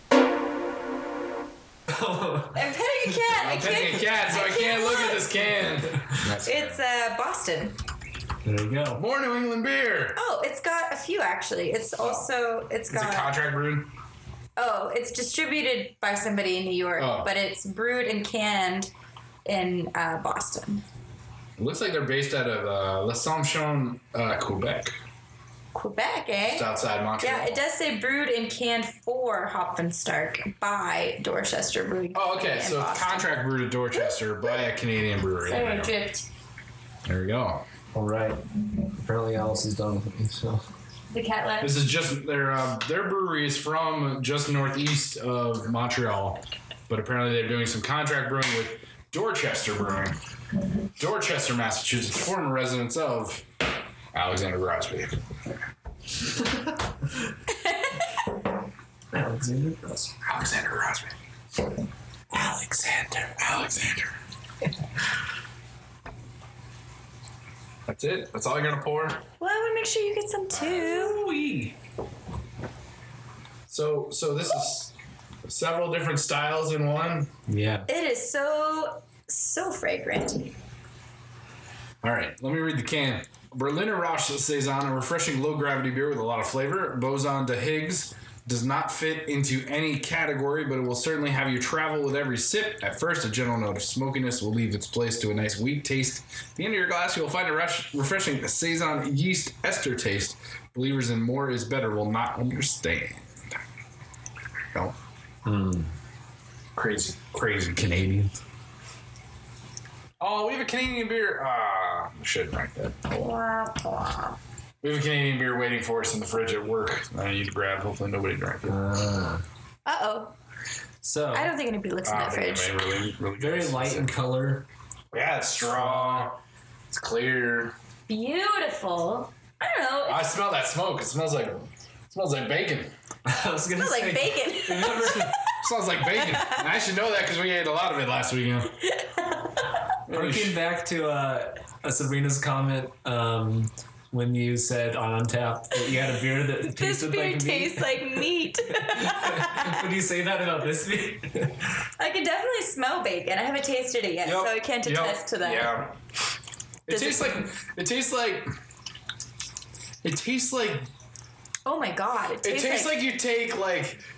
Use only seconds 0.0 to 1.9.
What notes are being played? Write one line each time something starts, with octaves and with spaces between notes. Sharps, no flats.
C4 D4 F4 A#4 B4 C#5